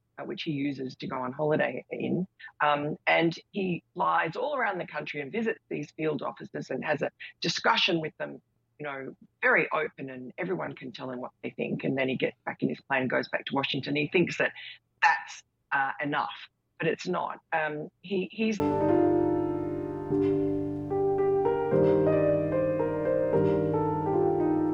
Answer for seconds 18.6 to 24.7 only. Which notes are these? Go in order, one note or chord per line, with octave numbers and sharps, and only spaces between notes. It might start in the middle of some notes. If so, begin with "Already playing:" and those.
Already playing: G2 D3 G3 A4
D4
D#4
F4
G2 D3 G3
G4
G4
A#4
G2 D#3 G3 C5
D#5
D5
C5
A#4
C5
G2 D#3 G3 A#4
A4
G4
F4
D#4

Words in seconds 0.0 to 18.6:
which he uses to go on holiday in, um, and he flies all around the country and visits these field officers and has a discussion with them. You know, very open, and everyone can tell him what they think. And then he gets back in his plane and goes back to Washington. He thinks that that's uh, enough, but it's not. Um, he he's